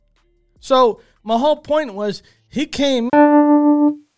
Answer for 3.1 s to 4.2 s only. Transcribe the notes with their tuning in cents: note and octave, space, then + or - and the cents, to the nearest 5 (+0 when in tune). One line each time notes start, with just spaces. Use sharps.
D4 +5